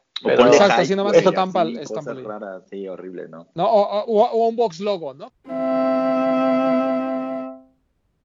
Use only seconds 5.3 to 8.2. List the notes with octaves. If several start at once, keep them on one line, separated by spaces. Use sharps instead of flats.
C4 E5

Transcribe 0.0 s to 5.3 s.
Pero, exacto, así nomás eso tampa, cosas raras, sí, horrible, ¿no? no o, o, un box logo, ¿no?